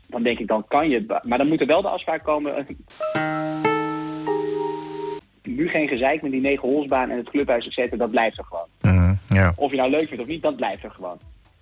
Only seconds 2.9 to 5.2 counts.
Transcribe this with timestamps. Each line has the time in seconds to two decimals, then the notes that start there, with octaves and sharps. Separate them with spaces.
3.00 D#5 E6
3.15 D#3
3.64 A4
4.27 G4 G#4 A#5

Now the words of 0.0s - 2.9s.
Dan denk ik, dan kan je het. Maar dan moet er wel de afspraak komen.